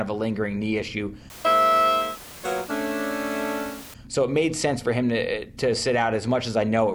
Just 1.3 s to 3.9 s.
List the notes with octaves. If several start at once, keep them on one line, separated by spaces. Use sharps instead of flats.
G#2 A#3 C5 E5
F#3 A#3 B3 F4 A#4 C#5
A3 C#4 D4